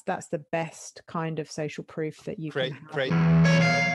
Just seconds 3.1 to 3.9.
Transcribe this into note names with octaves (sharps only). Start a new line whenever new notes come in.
E2
B1 C#5
F5